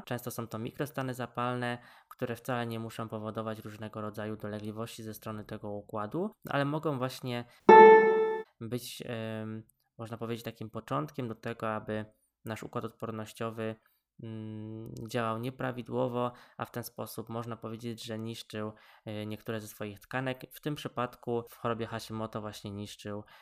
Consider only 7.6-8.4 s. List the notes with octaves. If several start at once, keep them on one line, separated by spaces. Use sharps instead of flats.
A4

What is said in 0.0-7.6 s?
Często są to mikrostany zapalne, które wcale nie muszą powodować różnego rodzaju dolegliwości ze strony tego układu, ale mogą właśnie